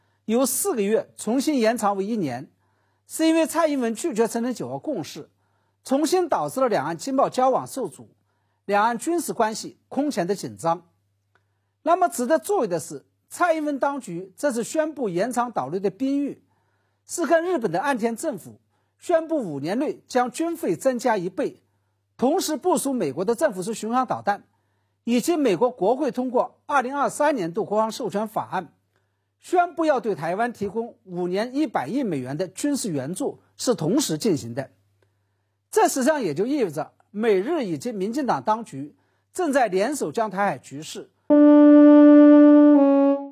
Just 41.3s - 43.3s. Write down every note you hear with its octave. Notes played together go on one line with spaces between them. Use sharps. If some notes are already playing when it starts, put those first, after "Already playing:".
Already playing: D4
C#4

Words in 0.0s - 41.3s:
由四个月重新延长为一年，是因为蔡英文拒绝承认九二共识，重新导致了两岸经贸交往受阻。两岸军事关系空前的紧张。那么，值得注意的是，蔡英文当局这次宣布延长岛内的兵役，是跟日本的岸田政府宣布五年内将军费增加一倍，同时部署美国的政府式巡航导弹，以及美国国会通过二零二三年度国防授权法案，宣布要对台湾提供五年一百亿美元的军事援助，是同时进行的。这实际上也就意味着。美日以及民进党当局正在联手将台海局势